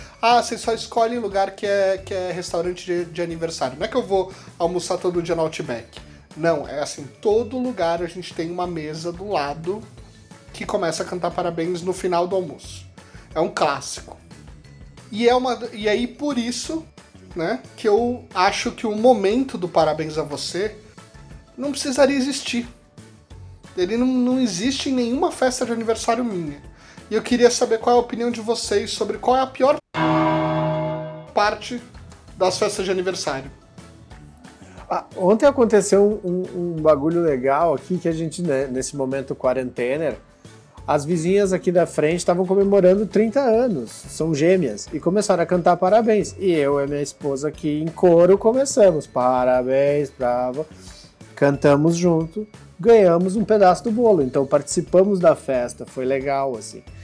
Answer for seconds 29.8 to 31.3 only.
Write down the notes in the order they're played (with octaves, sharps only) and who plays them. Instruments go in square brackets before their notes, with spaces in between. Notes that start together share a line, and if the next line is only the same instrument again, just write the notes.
[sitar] D#2 B2